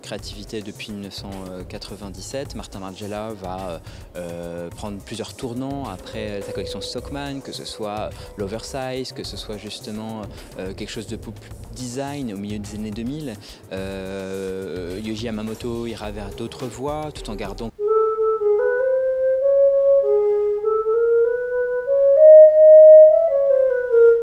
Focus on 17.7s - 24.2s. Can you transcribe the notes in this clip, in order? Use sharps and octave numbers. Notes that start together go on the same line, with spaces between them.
G#4
A4
A4
G#4
B4
C5
C#5
C#5
G#4
A4
A4
A#4
B4
C#5
D#5
D#5
E5
C#5
C5
B4
A#4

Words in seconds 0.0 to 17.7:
créativité depuis 1997. Martin Margiela va euh, prendre plusieurs tournants après sa collection Stockman, que ce soit l'oversize, que ce soit justement euh, quelque chose de plus design au milieu des années 2000. Euh, Yamamoto ira vers d'autres voies, tout en gardant